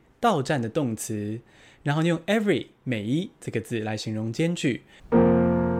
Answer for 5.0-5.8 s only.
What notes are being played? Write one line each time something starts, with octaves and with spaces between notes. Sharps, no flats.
F2 C3 F3 A#3 C4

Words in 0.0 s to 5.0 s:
到站的动词，然后用 every 每一这个字来形容间距。